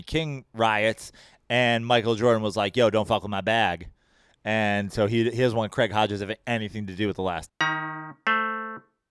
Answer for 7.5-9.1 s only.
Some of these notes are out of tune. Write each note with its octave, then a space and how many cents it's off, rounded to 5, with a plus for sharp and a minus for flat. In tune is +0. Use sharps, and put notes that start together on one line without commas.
D#3 +0 D#4 +40 A#5 +30
A3 +5 C5 +0